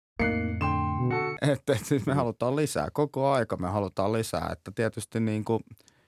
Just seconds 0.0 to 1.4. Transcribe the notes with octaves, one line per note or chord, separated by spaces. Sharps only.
F2 A2 A#3 D#4 F#6 C7 C#7
D3 G5 C6 E7
B2
F#4 A4 C#7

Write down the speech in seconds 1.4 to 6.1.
että, että siis me halutaan lisää, koko aika me halutaan lisää. Että tietysti niin kuin